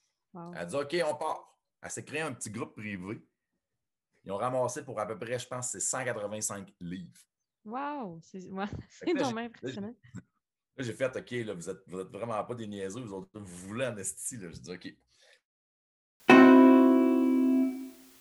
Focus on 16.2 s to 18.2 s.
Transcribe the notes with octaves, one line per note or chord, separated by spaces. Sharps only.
C4 D#4 E4 F#4